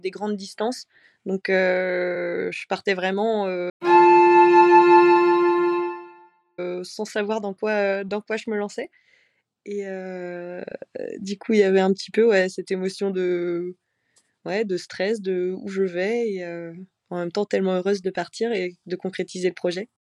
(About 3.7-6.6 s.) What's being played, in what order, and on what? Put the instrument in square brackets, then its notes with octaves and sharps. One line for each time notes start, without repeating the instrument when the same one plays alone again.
[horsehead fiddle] F4 A5